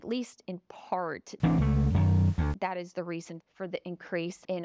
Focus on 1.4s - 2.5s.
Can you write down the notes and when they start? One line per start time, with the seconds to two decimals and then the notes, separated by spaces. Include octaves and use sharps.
1.43 A1 E3 C4 D4
1.58 C#2 A3
1.94 F#2 D#3
2.38 D2